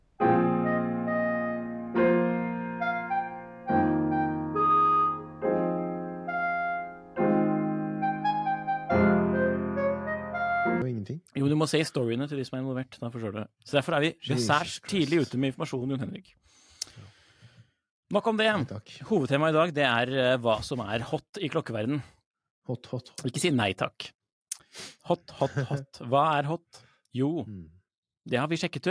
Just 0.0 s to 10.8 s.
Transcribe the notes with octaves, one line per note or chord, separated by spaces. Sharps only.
A#2 F3 C4 F4 G#4 G5
D#5
D#5
F3 A#3 F4 C5
F5
G5
F2 D#3 A#3 F4 G5
G5
G#4
F3 C4 D#4 G#4 C5
F5
D#3 G#3 C4 F4 C5
G5
G#5
G5
G5
F2 C3 F3 G#3 F5
C5
C#5
D#5
F5
F3 A#3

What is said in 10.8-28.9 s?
jo ingenting. Jo, du må se storyene til de som er involvert. Da forstår du. Så derfor er vi særs tidlig ute med informasjon, Jon Henrik. Nok om det. Nei. Hovedtemaet i dag det er eh, hva som er hot i klokkeverden. Hot, hot, hot. Ikke si nei takk. Hot, hot, hot. Hva er hot? Jo, Mm. det har vi sjekket